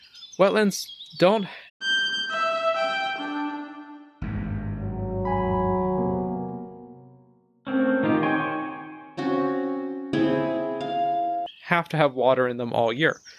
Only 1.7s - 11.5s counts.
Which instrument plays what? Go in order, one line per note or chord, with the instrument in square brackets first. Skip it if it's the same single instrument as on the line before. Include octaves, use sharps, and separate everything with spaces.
[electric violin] G6
E5
G5
D4
[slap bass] G#1 G2
[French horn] F#3
[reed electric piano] E2 G#5 B5
C3 A#3 B3
[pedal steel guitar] A3 A#3 C4 C#4
D#3 D#4 F4 G4
C#5 G5 G#5 C6 C#6
F#4
[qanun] C4 C#4 F#4
C4 E4 G#4 C#5
F5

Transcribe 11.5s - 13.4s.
have to have water in them all year.